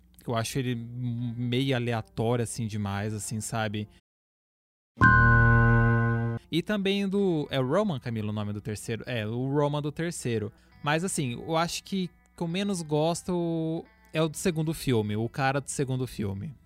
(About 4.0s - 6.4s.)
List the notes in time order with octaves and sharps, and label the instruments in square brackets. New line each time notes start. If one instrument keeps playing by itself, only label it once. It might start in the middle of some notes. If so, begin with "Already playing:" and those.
[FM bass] D#1 [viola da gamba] A#2 [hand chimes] C6 F#6 G6